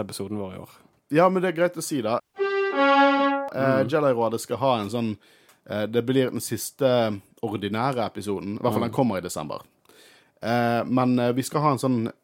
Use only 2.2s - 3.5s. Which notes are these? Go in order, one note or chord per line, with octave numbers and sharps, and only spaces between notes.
G4
C#4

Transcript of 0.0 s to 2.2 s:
episoden vår i år. Ja, men det er greit å si, da.